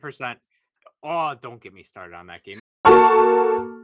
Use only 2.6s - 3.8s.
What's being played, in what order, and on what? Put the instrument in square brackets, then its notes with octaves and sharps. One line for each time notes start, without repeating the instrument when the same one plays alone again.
[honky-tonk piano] A#3 F#4 A4 A5 C#6 F6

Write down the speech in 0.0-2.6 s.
percent Oh, don't get me started on that game.